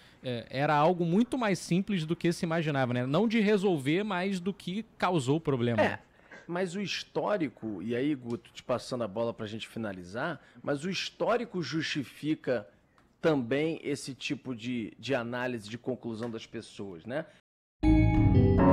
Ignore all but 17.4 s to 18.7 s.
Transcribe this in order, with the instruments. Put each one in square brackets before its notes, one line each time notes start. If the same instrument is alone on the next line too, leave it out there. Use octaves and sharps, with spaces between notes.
[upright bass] A1 F#2 [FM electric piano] D#4 G#5 C#7
[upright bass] F#2 C#3
[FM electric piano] B3 G4
[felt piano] F1 F#2 [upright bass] D3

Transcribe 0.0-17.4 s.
é, era algo muito mais simples do que se imaginava, né? Não de resolver, mas do que causou o problema. É. Mas o histórico, e aí, Guto, te passando a bola para a gente finalizar, mas o histórico justifica também esse tipo de, de análise de conclusão das pessoas, né?